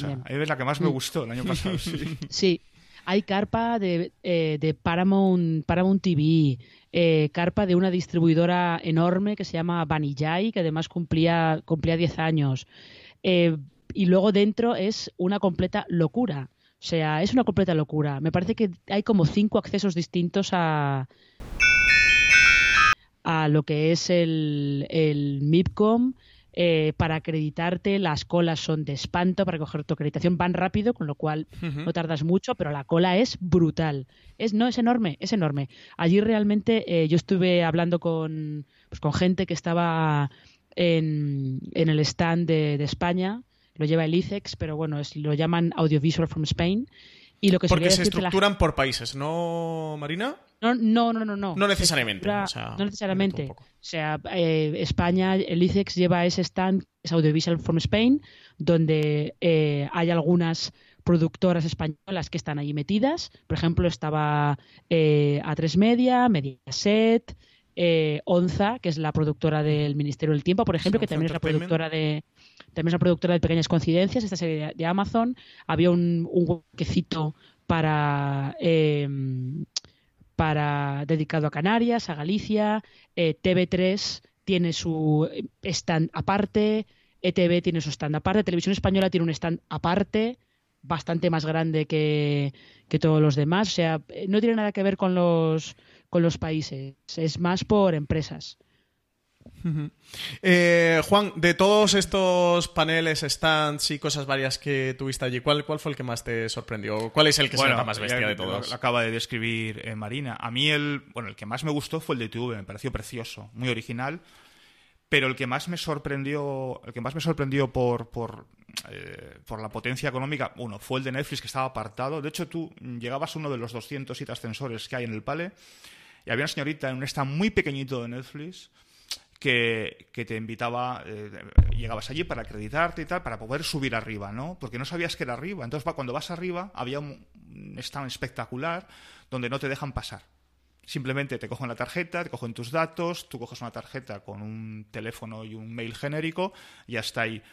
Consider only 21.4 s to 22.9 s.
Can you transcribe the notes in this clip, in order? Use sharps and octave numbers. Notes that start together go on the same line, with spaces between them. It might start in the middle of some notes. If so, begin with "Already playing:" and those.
F#6 C#7 D7 E7
A6 A#6 C#7 D#7
D#7 G7
F#6 G6 B6 C#7 E7
F6 D7
D#6 E6 F#6 G#6 A6 D#7